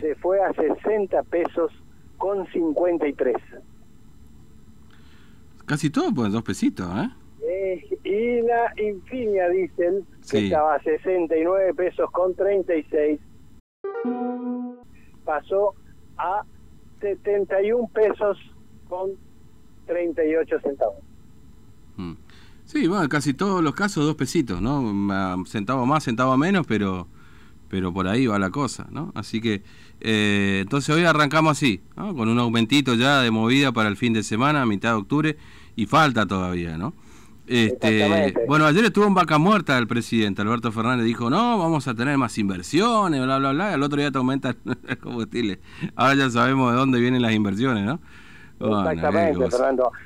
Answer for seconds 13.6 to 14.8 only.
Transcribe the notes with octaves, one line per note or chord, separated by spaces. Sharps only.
G4
A#4
B3